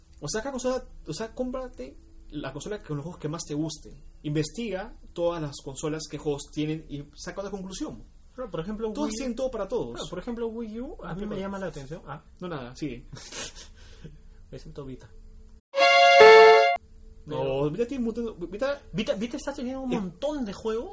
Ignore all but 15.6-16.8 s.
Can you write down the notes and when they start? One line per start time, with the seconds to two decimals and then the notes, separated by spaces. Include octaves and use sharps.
15.76 C#5 F5
16.20 A4